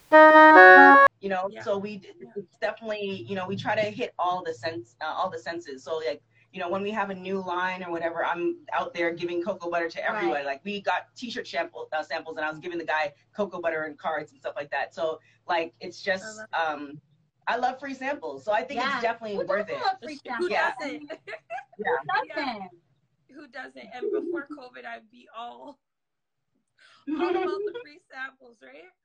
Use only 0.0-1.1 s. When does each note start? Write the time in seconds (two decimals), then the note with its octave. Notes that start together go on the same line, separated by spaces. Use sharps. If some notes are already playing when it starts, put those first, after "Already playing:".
0.13 D#4 D#5
0.34 D#4
0.55 F#4 C#5
0.76 C#4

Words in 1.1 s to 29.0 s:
You know, Yeah. so we it's definitely you know we try to hit all the sense uh, all the senses. So like you know, when we have a new line or whatever, I'm out there giving cocoa butter to everyone. Right. Like we got T-shirt sample, uh, samples, and I was giving the guy cocoa butter and cards and stuff like that. So like, it's just, love um, I love free samples, so I think Yeah. it's definitely Who worth it. love free Who samples? Yeah. doesn't? Yeah. Who doesn't? Who doesn't? And before COVID, I'd be all all about the free samples, right?